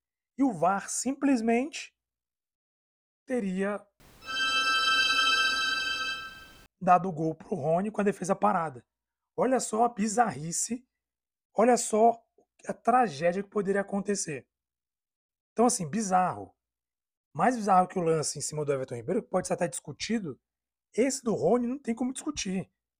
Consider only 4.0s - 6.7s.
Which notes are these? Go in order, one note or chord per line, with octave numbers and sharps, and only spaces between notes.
E6 G6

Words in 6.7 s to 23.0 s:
dado o gol para o Rony com a defesa parada. Olha só a bizarrice, olha só a tragédia que poderia acontecer. Então, assim, bizarro. Mais bizarro que o lance em cima do Everton Ribeiro, que pode ser até discutido, esse do Rony não tem como discutir.